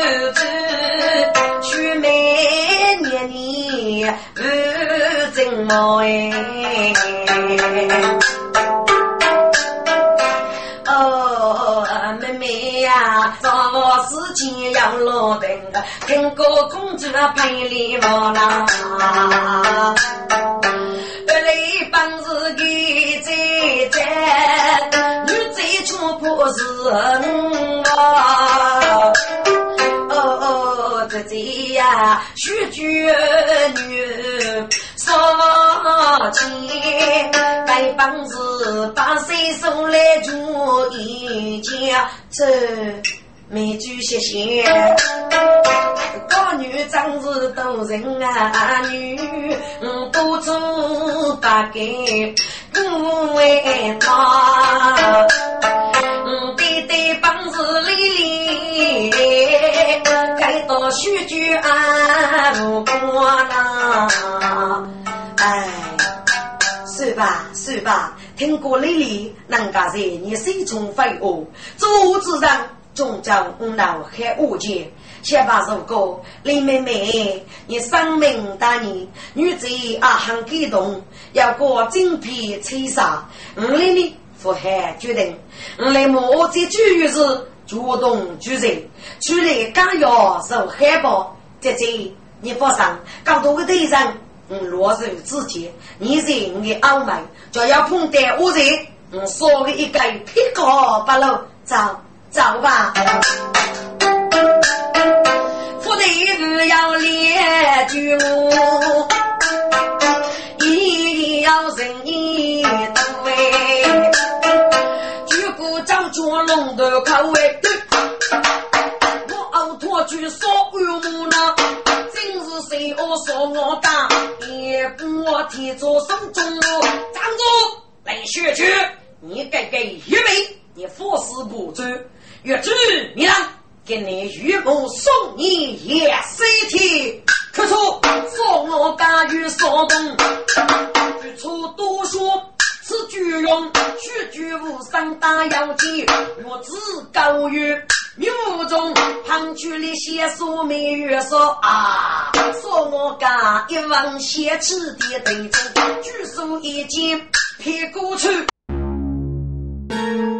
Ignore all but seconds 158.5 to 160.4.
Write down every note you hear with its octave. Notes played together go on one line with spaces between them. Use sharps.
C#2
A3 A#4 A#5 G#6